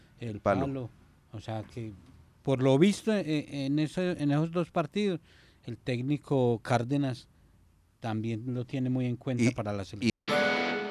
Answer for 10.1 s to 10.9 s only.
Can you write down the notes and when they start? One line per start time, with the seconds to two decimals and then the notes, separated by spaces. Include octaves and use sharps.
10.29 G#3 B3 A4 D5 F#5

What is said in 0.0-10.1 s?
el Palo. palo. O sea que, por lo visto, eh, en esos dos partidos, el técnico Cárdenas también lo tiene muy en cuenta Y, para la selección.